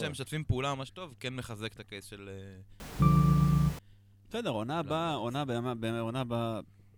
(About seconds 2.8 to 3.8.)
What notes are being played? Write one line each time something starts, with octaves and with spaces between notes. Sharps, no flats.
C2 D3 F3 D6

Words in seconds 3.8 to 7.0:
בסדר, עונה הבאה, עונה הבאה,